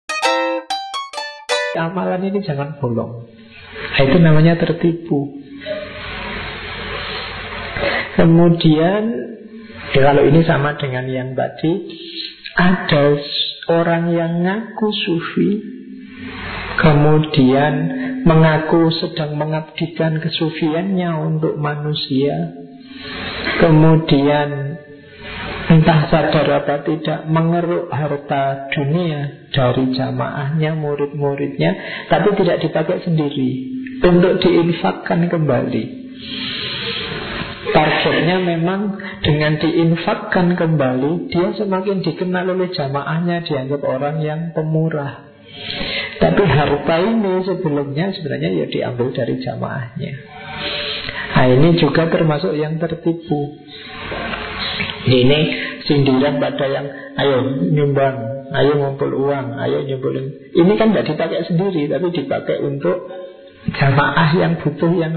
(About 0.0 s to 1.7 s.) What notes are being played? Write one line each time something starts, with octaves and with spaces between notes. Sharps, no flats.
D#5
E4 C5 G5 A#5
G5
C#6
D5 A5
B4 D5 A5 B5